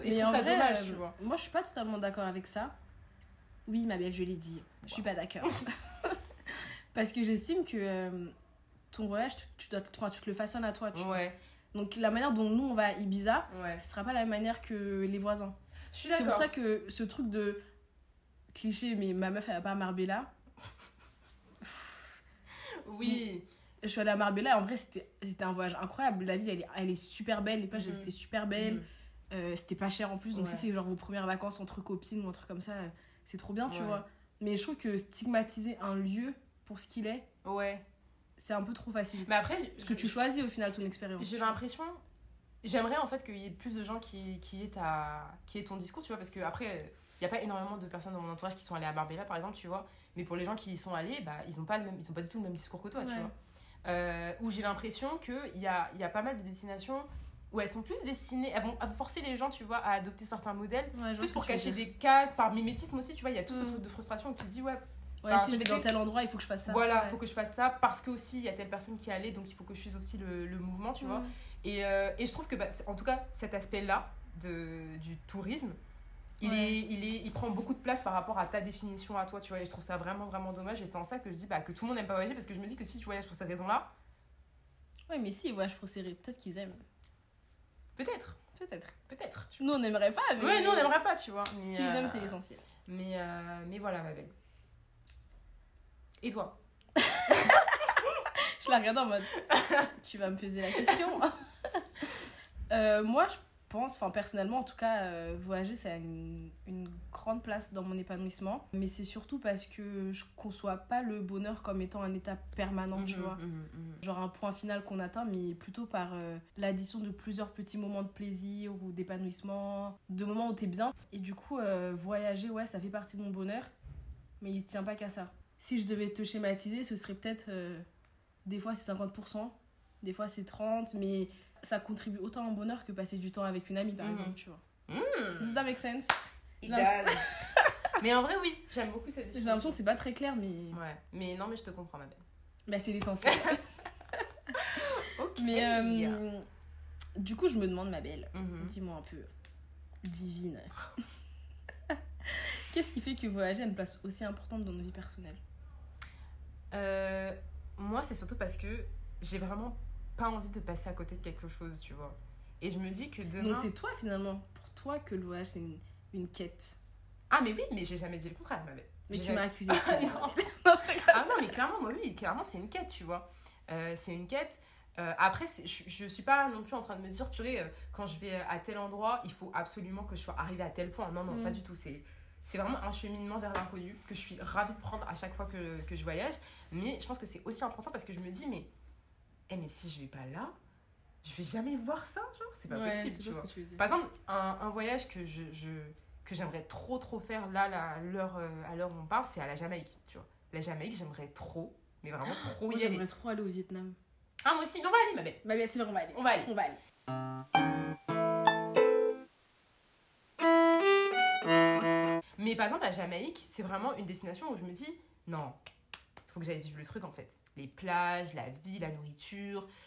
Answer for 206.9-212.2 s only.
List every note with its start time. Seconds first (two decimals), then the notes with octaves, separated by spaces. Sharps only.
207.08 C3
207.55 E2 D#3 C#4 G5
208.08 E3 A3
208.47 A5
208.76 C4 A4 B4 C5
210.40 E4
210.83 G4
211.14 F#5
211.45 E3
211.82 E3